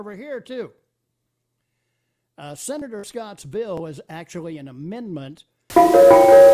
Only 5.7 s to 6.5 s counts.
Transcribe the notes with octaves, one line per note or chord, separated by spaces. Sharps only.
F4 F5
A#4 C#5
F4 G5
A#4 C#5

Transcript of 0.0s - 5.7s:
over here, too. Uh, Senator Scott's bill is actually an amendment